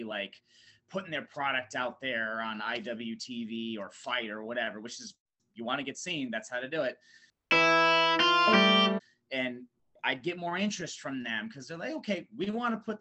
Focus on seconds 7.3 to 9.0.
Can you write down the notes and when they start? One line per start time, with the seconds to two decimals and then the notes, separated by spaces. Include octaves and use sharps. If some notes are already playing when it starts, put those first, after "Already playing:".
7.52 E3 E4
8.20 F4
8.47 A3
8.54 G3 G4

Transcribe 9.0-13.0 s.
And i'd get more interest from them because they're like okay we want to put